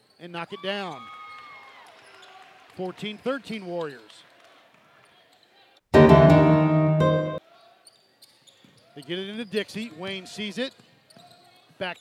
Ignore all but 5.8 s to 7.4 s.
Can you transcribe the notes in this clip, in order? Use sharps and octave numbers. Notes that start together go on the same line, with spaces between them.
D#2 D3 G4 D#5
D3 E3
D#3
C5